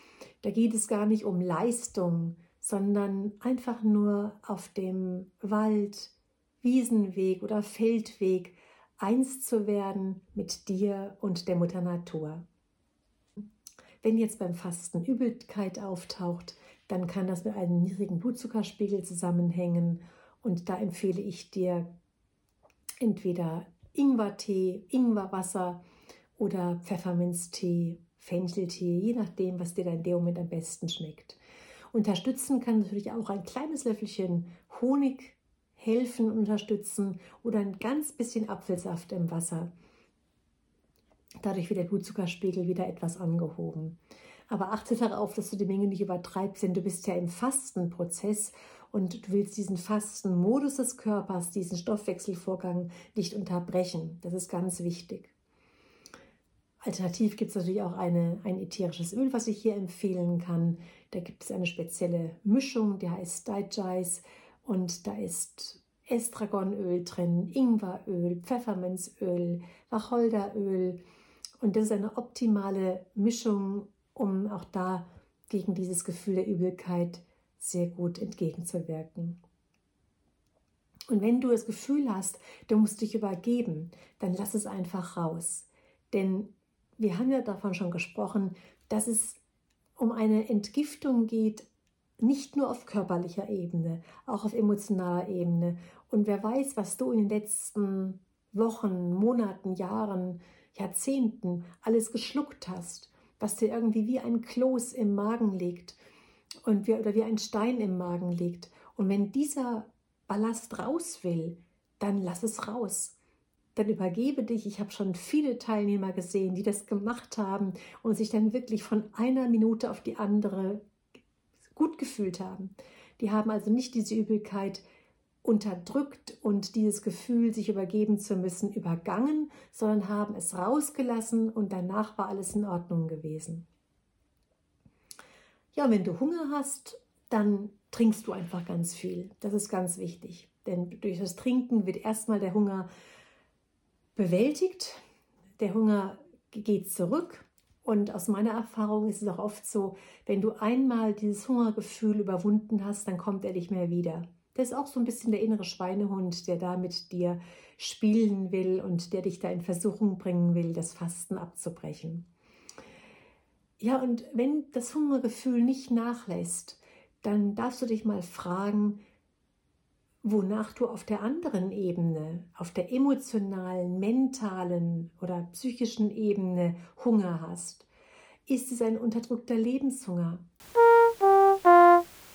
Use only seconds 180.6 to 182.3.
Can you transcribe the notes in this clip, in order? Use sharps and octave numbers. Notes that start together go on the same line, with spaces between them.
A#4
G4
F4